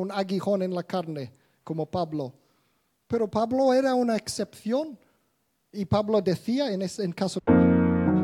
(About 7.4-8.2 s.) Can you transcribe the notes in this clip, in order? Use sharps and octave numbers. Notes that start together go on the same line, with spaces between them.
F2 F3 A#3 D#4
D#3 F#3